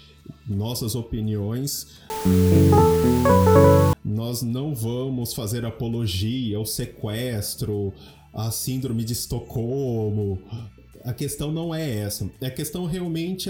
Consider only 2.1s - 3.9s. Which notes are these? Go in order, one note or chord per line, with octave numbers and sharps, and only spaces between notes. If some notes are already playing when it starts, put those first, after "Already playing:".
Already playing: A4
F#2
C#3 E3
G#4
E2 A4
B2
C#5
F#2 B4
A4
C#3 E3 C#5
B4